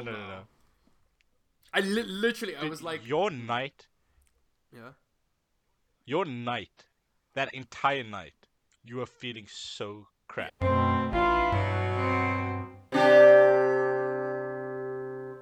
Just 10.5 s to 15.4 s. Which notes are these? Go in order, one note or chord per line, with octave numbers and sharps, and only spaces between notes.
F#2 B2 A3 C4
A1 D4 E4 F4 B4
G2 B2 F#3
C4
C3 D4 G4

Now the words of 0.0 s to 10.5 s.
no, no, no, now." no. I li- literally, I was like, your night, "Yeah." your night, that entire night, you were feeling so crap.